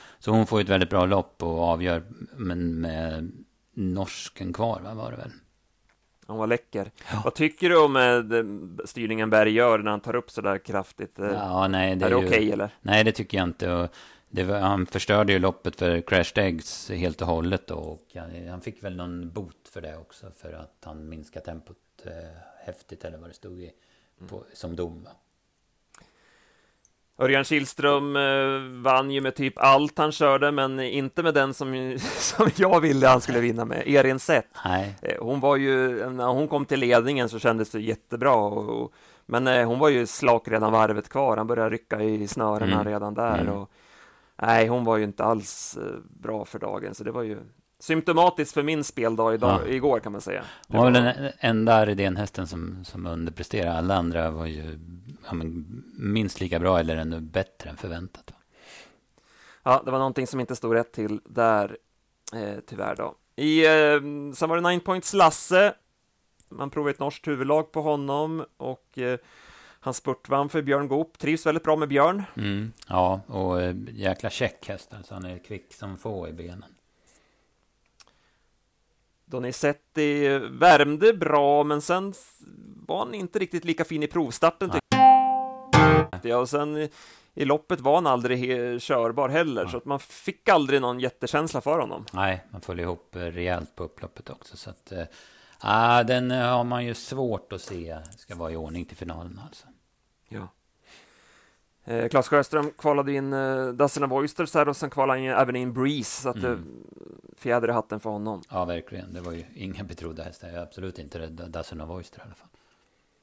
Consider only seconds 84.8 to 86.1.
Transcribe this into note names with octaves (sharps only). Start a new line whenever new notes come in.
C4
F2 C3 D#3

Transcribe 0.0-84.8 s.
så hon får ett väldigt bra lopp och avgör men med norsken kvar, va, var det väl? Han var läcker. Ja. Vad tycker du om eh, styrningen Berg gör när han tar upp så där kraftigt? Ja, nej, det är, är det okej okay, eller? Nej, det tycker jag inte. Och var, han förstörde ju loppet för Crashed Eggs helt och hållet då. Och han, han, fick väl någon bot för det också. För att han minskade tempot eh, häftigt eller vad det stod i, på, mm. som dom. Va? Örjan Kihlström eh, vann ju med typ allt han körde, men inte med den som, som jag ville han skulle vinna med, Erin Sett. Eh, hon var ju, när hon kom till ledningen så kändes det jättebra, och, och, men eh, hon var ju slak redan varvet kvar, han började rycka i snörena mm. redan där. Mm. Och, nej, hon var ju inte alls bra för dagen, så det var ju symptomatiskt för min speldag idag, ja. igår kan man säga. Det var väl den enda Redén-hästen som, som underpresterade. Alla andra var ju ja, minst lika bra eller ännu bättre än förväntat. Ja, det var någonting som inte stod rätt till där, eh, tyvärr då. I, eh, sen var det Nine Points Lasse. Man provade ett norskt huvudlag på honom och eh, han spurtvann för Björn Goop. Trivs väldigt bra med Björn. Mm, ja, och eh, jäkla check häst. Alltså han är kvick som få i benen. Donizetti värmde bra, men sen var han inte riktigt lika fin i provstarten Nej.